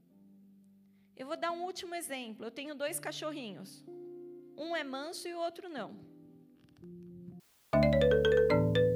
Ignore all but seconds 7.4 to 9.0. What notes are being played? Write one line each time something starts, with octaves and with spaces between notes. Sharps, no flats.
D2 D3 A3 D4 E5
D5
C#5
B4
A4
A4
B4
A4
A2 E3 B3 D4 D5
B4